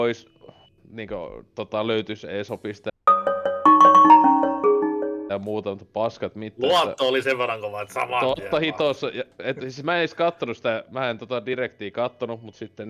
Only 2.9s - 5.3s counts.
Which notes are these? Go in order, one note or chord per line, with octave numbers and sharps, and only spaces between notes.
C#5 D#6
C#5
C#5
D#4 C#6
C#5 C#6
C#6
D#4
A#5
C#4
C#5
G#4
D#4
C#5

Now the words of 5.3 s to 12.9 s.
ja muuta, mutta paskat mitään. Luotto oli sen verran kova, että sama. Totta hitossa. Et, siis mä en edes kattonut sitä, mä en tota direktiä kattonut, mutta sitten